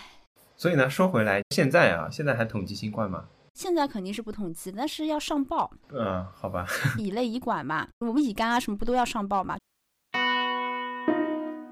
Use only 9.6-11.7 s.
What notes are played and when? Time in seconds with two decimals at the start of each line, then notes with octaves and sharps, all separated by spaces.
10.14 B3 F#4
11.08 D#4 F4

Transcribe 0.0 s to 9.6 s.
所以呢，说回来，现在啊，现在还统计新冠吗？现在肯定是不统计，但是要上报。嗯，好吧。乙类乙管嘛，我们乙肝啊什么不都要上报嘛？